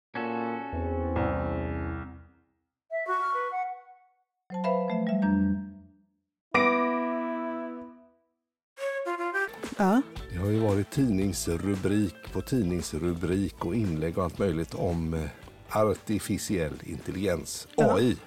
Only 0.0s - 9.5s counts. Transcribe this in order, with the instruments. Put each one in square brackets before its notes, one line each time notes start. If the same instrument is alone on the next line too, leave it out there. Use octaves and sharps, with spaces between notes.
[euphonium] A#2 [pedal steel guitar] C#4 F#4 A4
[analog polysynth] E2 [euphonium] C4
[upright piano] C2
[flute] E5
[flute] F#4 [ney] C#6
[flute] F6
B4
F#5
[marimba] F#3 C5 A5
B4 C5 E5 F5 B5
F3 A3 E5
G3 E5
F2 G3 D4 A#5 G6
[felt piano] B3 [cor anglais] E4 [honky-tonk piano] D6 A#6 D7
[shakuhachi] C#5
F4
F4
G4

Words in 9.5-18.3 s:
Ja. Det har ju varit tidningsrubrik på tidningsrubrik och inlägg och allt möjligt om eh, artificiell intelligens, AI.